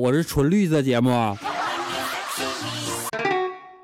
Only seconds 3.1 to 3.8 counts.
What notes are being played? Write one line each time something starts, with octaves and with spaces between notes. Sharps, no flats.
A3
A#3
G4
F#4